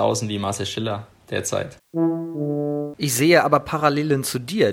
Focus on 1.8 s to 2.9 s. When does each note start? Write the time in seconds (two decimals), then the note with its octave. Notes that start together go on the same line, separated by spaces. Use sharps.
1.95 E3
2.35 D3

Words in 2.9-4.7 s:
Ich sehe aber Parallelen zu dir.